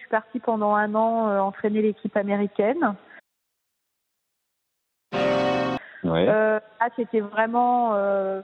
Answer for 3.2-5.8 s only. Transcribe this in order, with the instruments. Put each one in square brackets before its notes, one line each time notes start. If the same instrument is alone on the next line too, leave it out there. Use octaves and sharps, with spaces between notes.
[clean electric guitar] D#2 C3 F3 [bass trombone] G3 [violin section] F#4 [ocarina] D5